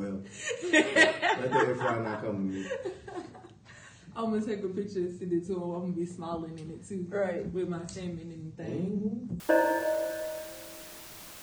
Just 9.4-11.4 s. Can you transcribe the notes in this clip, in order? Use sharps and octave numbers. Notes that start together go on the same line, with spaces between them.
E4 C5 D5 D#5 A#5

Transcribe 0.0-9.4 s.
Let the air fryer not come to me. I'm gonna take a picture and send it to him. I'm gonna be smiling in it too. Right. With my feminine thing.